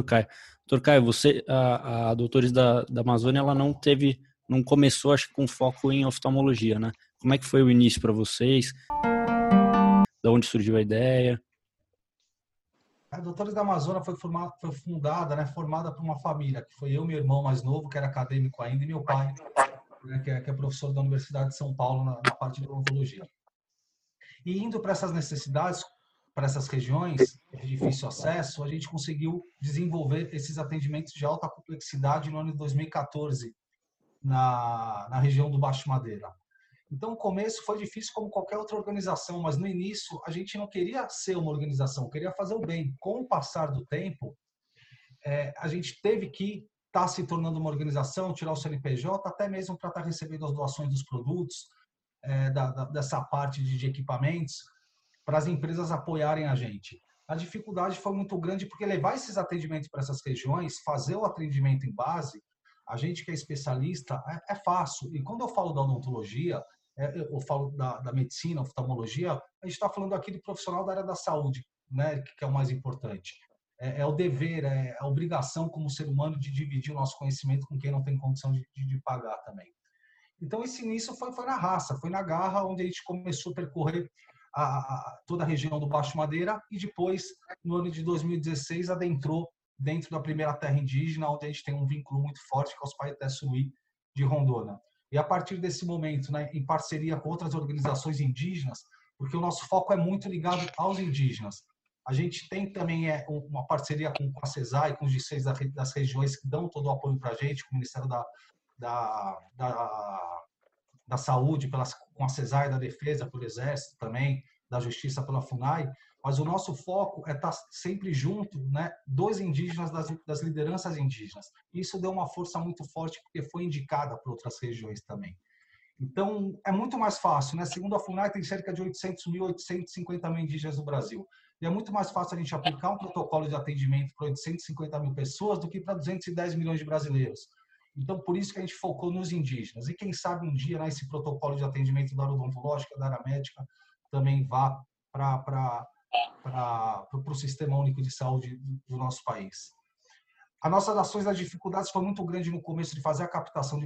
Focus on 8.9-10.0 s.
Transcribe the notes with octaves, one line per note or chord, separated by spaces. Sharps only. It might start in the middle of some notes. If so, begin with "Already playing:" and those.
Already playing: D4
A#3
A#3
G3
D4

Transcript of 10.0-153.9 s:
Da onde surgiu a ideia? A Doutores da Amazônia foi, formada, foi fundada, né, formada por uma família, que foi eu, meu irmão mais novo, que era acadêmico ainda, e meu pai, né, que, é, que, é, professor da Universidade de São Paulo na, na parte de odontologia. E indo para essas necessidades, para essas regiões de difícil acesso, a gente conseguiu desenvolver esses atendimentos de alta complexidade no ano de 2014, na, na região do Baixo Madeira. Então, o começo foi difícil como qualquer outra organização, mas no início a gente não queria ser uma organização, queria fazer o bem. Com o passar do tempo, é, a gente teve que estar tá se tornando uma organização, tirar o CNPJ, até mesmo para estar tá recebendo as doações dos produtos, é, da, da, dessa parte de, de equipamentos, para as empresas apoiarem a gente. A dificuldade foi muito grande porque levar esses atendimentos para essas regiões, fazer o atendimento em base, a gente que é especialista, é, é fácil. E quando eu falo da odontologia, é, eu falo da, da medicina, oftalmologia, a gente está falando aqui do profissional da área da saúde, né, que é o mais importante. É, é, o dever, é a obrigação como ser humano de dividir o nosso conhecimento com quem não tem condição de, de, de pagar também. Então, esse início foi, foi na raça, foi na garra, onde a gente começou a percorrer a, toda a região do Baixo Madeira e depois, no ano de 2016, adentrou dentro da primeira terra indígena, onde a gente tem um vínculo muito forte com os Paeté Suí de Rondônia. E a partir desse momento, né, em parceria com outras organizações indígenas, porque o nosso foco é muito ligado aos indígenas. A gente tem também é, uma parceria com, a CESAI, com os GCs das regiões que dão todo o apoio para a gente, com o Ministério da, da, da, da Saúde, pelas, com a CESAI da Defesa, pelo Exército também, da Justiça pela FUNAI, mas o nosso foco é estar tá sempre junto né, dos indígenas, das, das lideranças indígenas. Isso deu uma força muito forte porque foi indicada para outras regiões também. Então, é muito mais fácil, né? Segundo a FUNAI, tem cerca de 800 mil, 850 mil indígenas no Brasil. E é muito mais fácil a gente aplicar um protocolo de atendimento para 850 mil pessoas do que para 210 milhões de brasileiros. Então, por isso que a gente focou nos indígenas. E quem sabe um dia, né, esse protocolo de atendimento da odontológica, da área médica, também vá para o Sistema Único de Saúde do nosso país. As nossas ações das dificuldades foi muito grande no começo de fazer a captação de